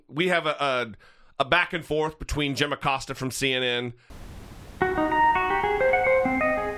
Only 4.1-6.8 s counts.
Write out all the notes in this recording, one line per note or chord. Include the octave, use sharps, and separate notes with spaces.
F#4
D#4
A#5
F#4
G4
G#4
C5
F#5
C5
C4
D#5
G#4